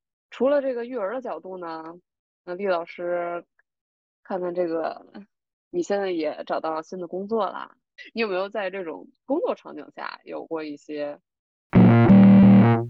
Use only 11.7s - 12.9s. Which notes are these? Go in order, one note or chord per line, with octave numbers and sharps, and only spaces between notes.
A#2 F#3
A#2 G3
A#2